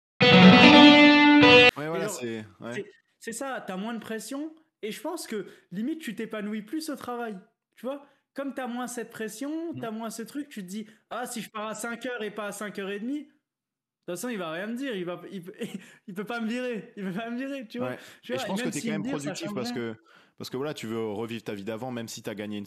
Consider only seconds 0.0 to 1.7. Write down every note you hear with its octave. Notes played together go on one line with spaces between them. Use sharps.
B3
F#3
A3
B3
D4
D4
B3